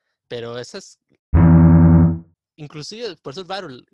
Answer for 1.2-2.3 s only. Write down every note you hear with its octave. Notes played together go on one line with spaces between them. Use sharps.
F2 E3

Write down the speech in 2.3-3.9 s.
inclusive, por eso es raro,